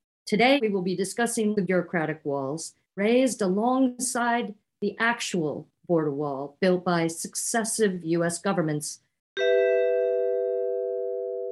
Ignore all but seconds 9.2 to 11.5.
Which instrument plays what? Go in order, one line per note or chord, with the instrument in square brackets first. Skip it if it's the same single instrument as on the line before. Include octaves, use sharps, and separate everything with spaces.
[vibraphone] G4 B4 E5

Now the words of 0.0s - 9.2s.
Today, we will be discussing the bureaucratic walls raised alongside the actual border wall built by successive US governments